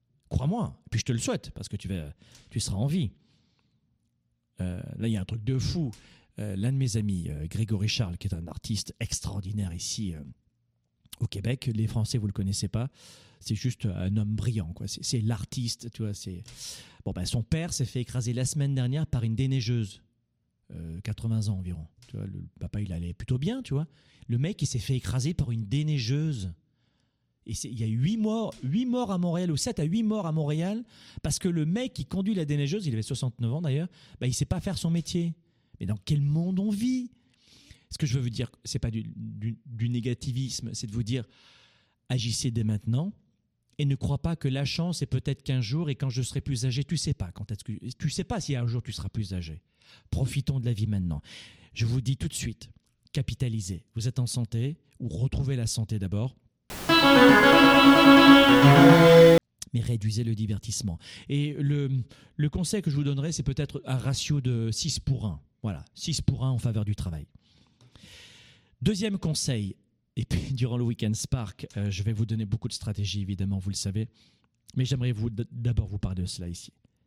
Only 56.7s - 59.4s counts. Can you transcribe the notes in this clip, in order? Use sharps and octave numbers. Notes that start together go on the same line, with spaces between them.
E4
C#4
B3
G#3
C#4
E4
C#4
E4
C#4
E4
C#4
E4
C#4
B2
C#3
E3
E3